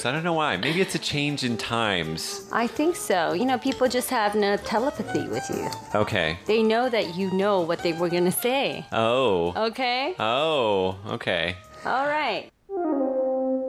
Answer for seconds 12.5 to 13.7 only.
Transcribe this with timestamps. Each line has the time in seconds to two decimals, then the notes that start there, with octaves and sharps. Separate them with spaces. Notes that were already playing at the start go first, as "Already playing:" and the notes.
12.69 G4
12.77 F4
12.85 D#4
12.92 C#4
13.00 C4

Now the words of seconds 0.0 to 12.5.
I don't know why. Maybe it's a change in times. I think so. You know, people just have no telepathy with you. Okay. They know that you know what they were going to say. Oh. Okay? Oh, okay. All right.